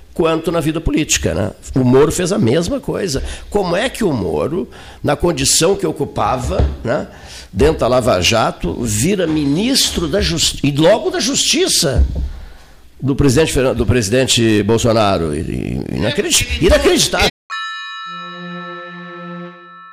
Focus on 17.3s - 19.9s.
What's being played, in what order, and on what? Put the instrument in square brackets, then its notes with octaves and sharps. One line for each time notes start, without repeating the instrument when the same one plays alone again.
[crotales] C#6 E6 A6
[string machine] F3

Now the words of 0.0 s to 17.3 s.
quanto na vida política. Né? O Moro fez a mesma coisa. Como é que o Moro, na condição que ocupava, né, dentro da Lava Jato, vira ministro da Justiça, e logo da Justiça? Do presidente, do presidente Bolsonaro. Inacredit- Inacreditável.